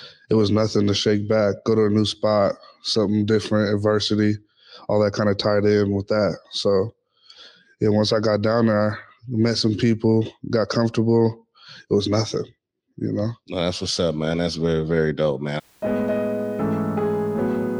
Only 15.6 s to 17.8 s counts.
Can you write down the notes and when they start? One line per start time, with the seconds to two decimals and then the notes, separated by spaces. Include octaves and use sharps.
15.82 A2 G#3 B3 D#5
16.08 D#5
16.59 G#2 E3 A3 C#4 A4
16.97 G#4
17.35 A2 F#3 B3